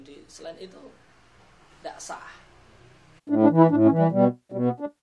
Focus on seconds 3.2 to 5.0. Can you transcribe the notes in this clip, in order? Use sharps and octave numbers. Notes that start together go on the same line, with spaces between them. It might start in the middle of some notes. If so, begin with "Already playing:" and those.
A2 D4
D4
E3
E4
A2 D4
C#4
E3
G3
B2 G3
B2 G3
B3
D4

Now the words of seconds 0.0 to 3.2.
Di selain itu tidak sah.